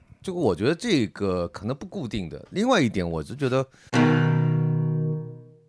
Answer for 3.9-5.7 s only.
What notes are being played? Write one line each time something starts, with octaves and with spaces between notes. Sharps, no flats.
B2 D#3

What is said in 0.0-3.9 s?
就我觉得这个可能不固定的。另外一点，我是觉得